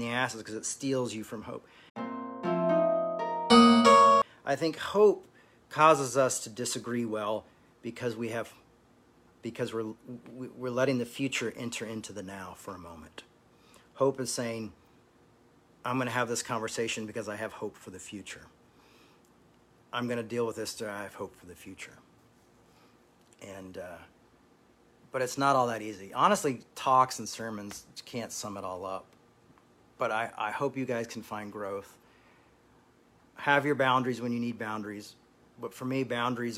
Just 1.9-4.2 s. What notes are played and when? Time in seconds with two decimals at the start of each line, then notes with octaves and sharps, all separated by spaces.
1.96 A#2 C4
2.43 F3 C4 E4
2.69 D#4
3.19 A#4
3.50 A2 A#3 F#5 D#6
3.85 A2 A#4 C#5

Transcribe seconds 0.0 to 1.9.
the ass, is because it steals you from hope.